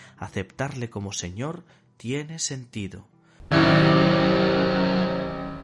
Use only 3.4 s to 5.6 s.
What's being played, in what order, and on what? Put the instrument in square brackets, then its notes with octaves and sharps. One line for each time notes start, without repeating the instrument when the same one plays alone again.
[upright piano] A1 E4 G#6 [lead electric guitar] F#2 [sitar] C3 G3 [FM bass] D#3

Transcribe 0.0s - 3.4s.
aceptarle como Señor, tiene sentido.